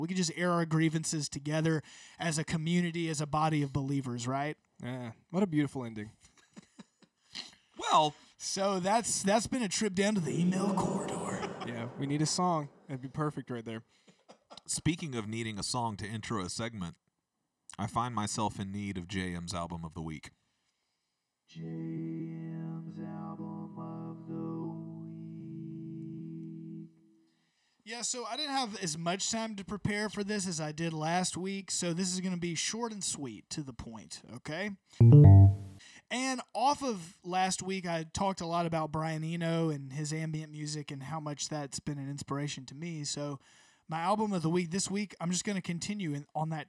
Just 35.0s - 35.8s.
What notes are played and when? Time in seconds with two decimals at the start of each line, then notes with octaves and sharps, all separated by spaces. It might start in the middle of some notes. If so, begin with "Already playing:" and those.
35.01 A#2
35.12 D3
35.24 G2